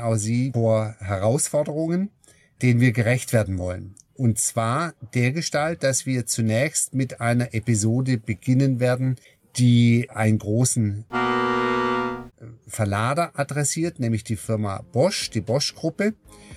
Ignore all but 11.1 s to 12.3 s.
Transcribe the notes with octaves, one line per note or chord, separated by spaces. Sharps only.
B2 A#3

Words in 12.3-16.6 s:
äh, Verlader adressiert, nämlich die Firma Bosch, die Bosch-Gruppe,